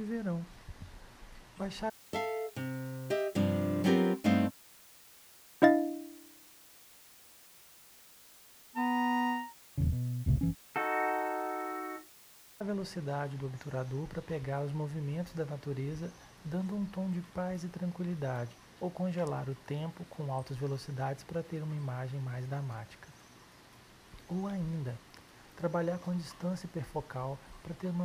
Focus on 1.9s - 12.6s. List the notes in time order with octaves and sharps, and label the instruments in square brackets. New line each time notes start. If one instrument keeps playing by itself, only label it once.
[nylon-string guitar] A4 E5 F5
C3
G4 D#5 E5
G2 C3 F3 D4
F#3 B3 C4 F4 G4 A#4
G2 A3 B3 C4 D#4 F5
[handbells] D4 E4 D#5 F5 A6
[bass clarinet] B3 [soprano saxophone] A#5
[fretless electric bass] D#1 E2 C#3
B2
E1 C2 A2 C#3
F#1 E3 C#4
[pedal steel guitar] D#4 F#4 A4